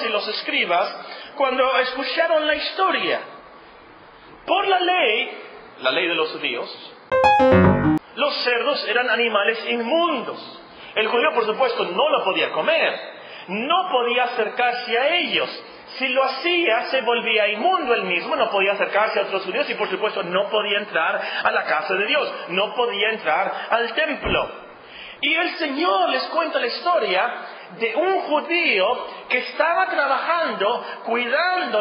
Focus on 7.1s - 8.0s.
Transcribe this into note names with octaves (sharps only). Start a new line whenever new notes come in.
C5
G#5
C4
F#2
G1
D#3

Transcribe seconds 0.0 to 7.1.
y los escribas cuando escucharon la historia. Por la ley, la ley de los judíos,